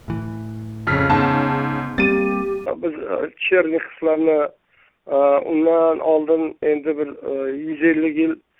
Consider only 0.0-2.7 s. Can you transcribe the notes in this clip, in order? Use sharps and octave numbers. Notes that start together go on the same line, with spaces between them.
A2 E3
F2 C#3 F6 B6
G#2 B3 A5
G3 A#3 C4 G4 A6 D#7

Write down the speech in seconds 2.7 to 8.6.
biz e, chernikovlarni undan oldin endi bir yuz ellik yil